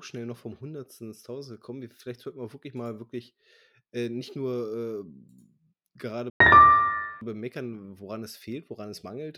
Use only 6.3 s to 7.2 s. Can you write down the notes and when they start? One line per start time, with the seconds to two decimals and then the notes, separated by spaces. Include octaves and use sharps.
6.40 A#6
6.46 A6
6.52 D6